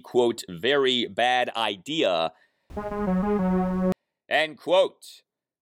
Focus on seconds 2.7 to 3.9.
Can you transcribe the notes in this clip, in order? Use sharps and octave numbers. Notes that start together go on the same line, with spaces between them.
G#3
G#3
F#3
G#3
F#3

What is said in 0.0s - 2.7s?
quote, very bad idea,